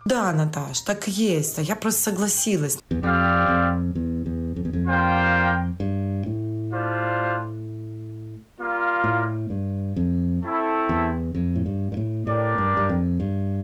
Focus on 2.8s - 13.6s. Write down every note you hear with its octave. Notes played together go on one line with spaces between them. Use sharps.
E2
F2 G3 C4 G4 D5 F5
F2
E2
E2
F2
E2
F2
G3 A#3 F4 C5 G5
G2
A2
G3 D4 F4 C5
G3 A#3 F4
A2
G2
F2
A3 C4 E4 A4
E2
F2
A2
G2
G2
A2
A2 D4 G4 A#4 D5
G2
G2
F2
G2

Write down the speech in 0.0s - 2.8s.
Да, Наташ, так и есть. А Я просто согласилась.